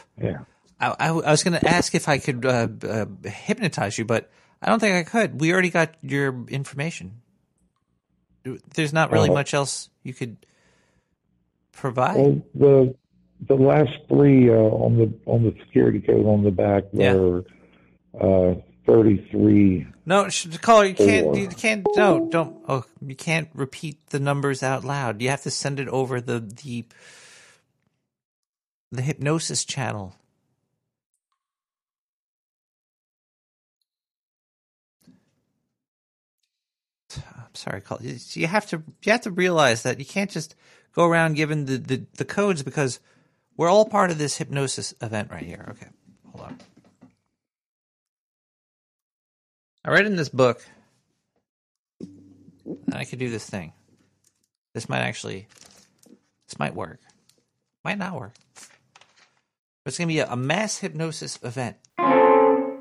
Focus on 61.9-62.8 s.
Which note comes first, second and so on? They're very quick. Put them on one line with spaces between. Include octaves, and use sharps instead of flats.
F4 C#4 C4 A4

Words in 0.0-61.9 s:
yeah. I, I, I was going to ask if I could uh, uh, hypnotize you, but I don't think I could. We already got your information. There's not really Oh. much else you could provide. Well, the the last three uh, on the on the security code on the back Yeah. were uh, thirty three. No, sh- caller, you can't. Or- You can't. No, don't. Oh, you can't repeat the numbers out loud. You have to send it over the the the hypnosis channel. I'm sorry, call you have to you have to realize that you can't just go around giving the, the, the codes because we're all part of this hypnosis event right here. Okay, hold on. I read in this book that I could do this thing. This might actually, this might work. Might not work. But it's gonna be a, a mass hypnosis event.